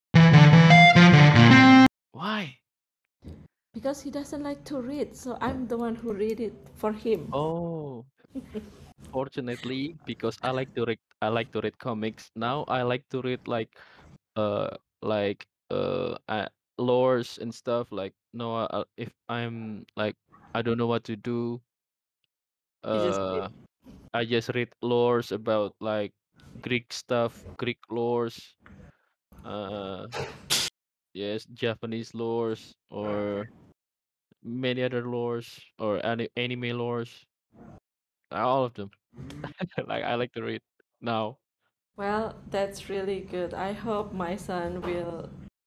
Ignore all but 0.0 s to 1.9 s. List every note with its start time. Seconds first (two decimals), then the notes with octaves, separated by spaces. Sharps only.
0.15 E3
0.33 D3
0.53 E3
0.70 F5
0.96 F3
1.13 D3
1.35 A#2
1.51 C4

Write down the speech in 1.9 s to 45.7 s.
why because he doesn't like to read. So I'm the one who read it for him. oh fortunately because i like to read i like to read comics now i like to read like uh like uh, uh lores and stuff like no uh, if i'm like i don't know what to do You just uh i just read lores about like greek stuff greek lores uh yes japanese lores or many other lores or any anime lores all of them like i like to read now Well, that's really good. I hope my son will,